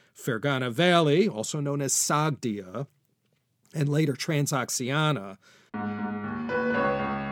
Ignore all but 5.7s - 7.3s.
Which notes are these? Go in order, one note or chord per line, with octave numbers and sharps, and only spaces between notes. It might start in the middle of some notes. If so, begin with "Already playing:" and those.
G#2
G#2
D#2
D#2 B4
B4
C#2 C#5
C#2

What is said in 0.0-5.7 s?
Fergana Valley, also known as Sogdia, and later Transoxiana,